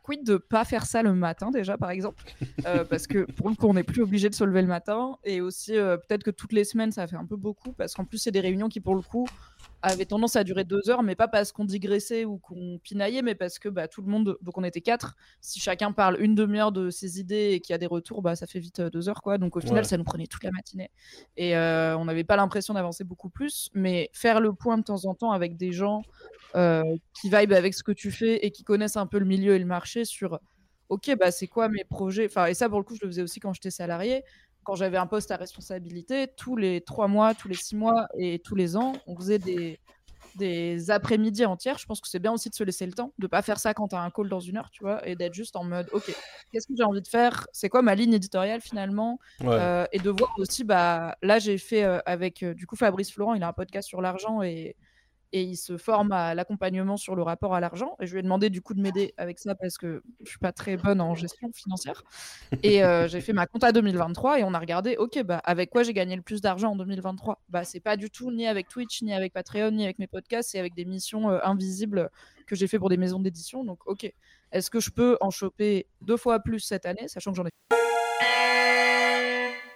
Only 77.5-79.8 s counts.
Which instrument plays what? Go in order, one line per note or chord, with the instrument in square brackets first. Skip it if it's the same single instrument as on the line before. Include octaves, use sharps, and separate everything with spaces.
[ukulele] A#4 [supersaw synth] F5 G#5
[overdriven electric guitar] B3 [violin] D5 C7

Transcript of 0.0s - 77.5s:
Quid de pas faire ça le matin, déjà, par exemple Euh, Parce que pour le coup, on n'est plus obligé de se lever le matin. Et aussi, euh, peut-être que toutes les semaines, ça fait un peu beaucoup. Parce qu'en plus, c'est des réunions qui, pour le coup, avaient tendance à durer deux heures. Mais pas parce qu'on digressait ou qu'on pinaillait, mais parce que bah, tout le monde. Donc, on était quatre. Si chacun parle une demi-heure de ses idées et qu'il y a des retours, bah, ça fait vite euh, deux heures, quoi. Donc, au final, Ouais. ça nous prenait toute la matinée. Et euh, on n'avait pas l'impression d'avancer beaucoup plus, mais faire le point de temps en temps avec des gens euh, qui vibe avec ce que tu fais et qui connaissent un peu le milieu et le marché sur ok, bah c'est quoi mes projets? Enfin, et ça, pour le coup, je le faisais aussi quand j'étais salarié. Quand j'avais un poste à responsabilité, tous les trois mois, tous les six mois et tous les ans, on faisait des, des après-midi entières. Je pense que c'est bien aussi de se laisser le temps, de pas faire ça quand tu as un call dans une heure, tu vois, et d'être juste en mode ok, qu'est-ce que j'ai envie de faire? C'est quoi ma ligne éditoriale finalement? Ouais. euh, et de voir aussi, bah, là, j'ai fait euh, avec euh, du coup Fabrice Florent, il a un podcast sur l'argent et, et il se forme à l'accompagnement sur le rapport à l'argent. Et je lui ai demandé du coup de m'aider avec ça parce que je suis pas très bonne en gestion financière. Et euh, j'ai fait ma compta 2023 et on a regardé, ok, bah, avec quoi j'ai gagné le plus d'argent en 2023 Bah, c'est pas du tout ni avec Twitch, ni avec Patreon, ni avec mes podcasts, c'est avec des missions euh, invisibles que j'ai fait pour des maisons d'édition. Donc, ok, est-ce que je peux en choper deux fois plus cette année, sachant que j'en ai